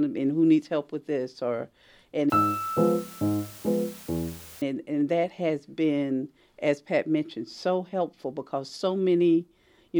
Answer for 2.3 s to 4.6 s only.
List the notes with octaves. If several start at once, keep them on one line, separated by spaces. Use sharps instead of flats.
G#2 E6
F3 G#3 B3
G#2
F3 G#3 B3
E2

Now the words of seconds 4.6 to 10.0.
and, and that has been as Pat mentioned so helpful because so many you